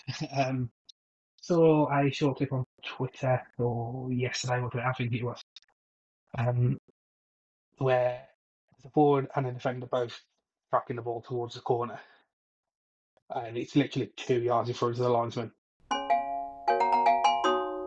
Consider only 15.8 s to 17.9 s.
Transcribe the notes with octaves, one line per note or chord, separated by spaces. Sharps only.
C#4 G#4 C#5 G#5 C6
F5 G#5
F#4 A#4 C#5 F5 G#5
F#5 A#5
F#5 A#5
F5 G#5
G#5 C6
D#4 F#4 C#5 C6 D#6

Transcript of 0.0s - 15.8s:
um, saw a short clip on Twitter or yesterday, I think it was, um, where the forward and the defender both tracking the ball towards the corner, and it's literally two yards in front of the linesman.